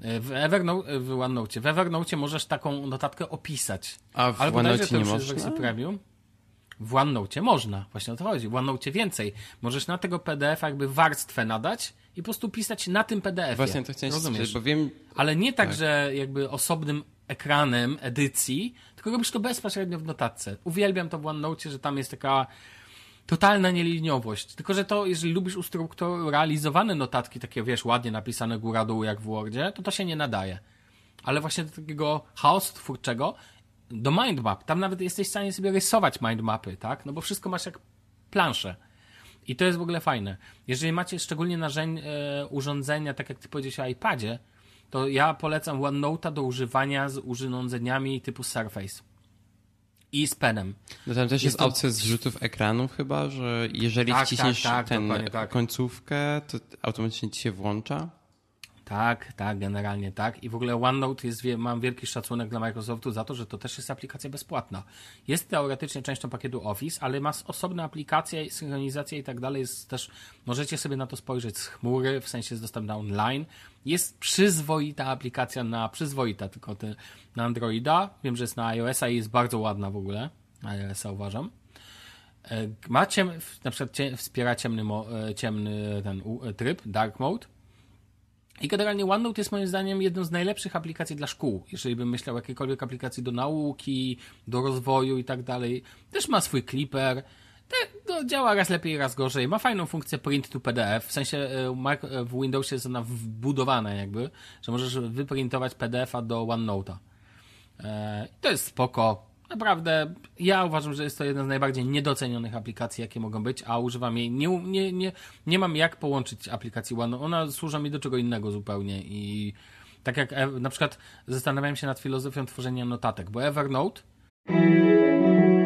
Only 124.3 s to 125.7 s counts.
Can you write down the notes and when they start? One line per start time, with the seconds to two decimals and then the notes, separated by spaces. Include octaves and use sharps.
124.48 E3 F#3 E4
124.67 F#3
124.84 G#4
125.02 C#4
125.20 E3 F#3 E4
125.38 F#3